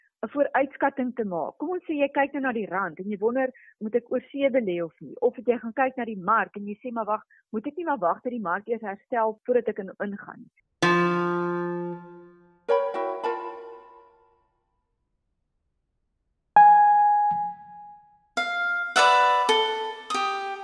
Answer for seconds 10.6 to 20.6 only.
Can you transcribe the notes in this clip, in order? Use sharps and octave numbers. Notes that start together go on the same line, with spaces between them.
F3
A#4 C#5 G5 B5
E4 F#4 G5
F4 A#4 A5 B5
G#5
F5
B4 D5 E5 F#5
A4
G4 D#6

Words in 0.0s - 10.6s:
'n vooruitskatting te maak. Kom ons sê jy kyk nou na die rand en jy wonder, moet ek oor see belê of nie? Of jy gaan kyk na die mark en jy sê maar wag, moet ek nie maar wag dat die mark eers herstel voordat ek in ingaan nie.